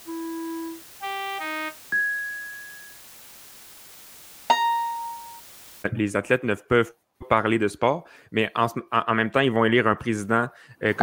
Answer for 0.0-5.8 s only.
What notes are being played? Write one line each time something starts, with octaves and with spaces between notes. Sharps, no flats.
E4
G4
D#4
G#6
A#5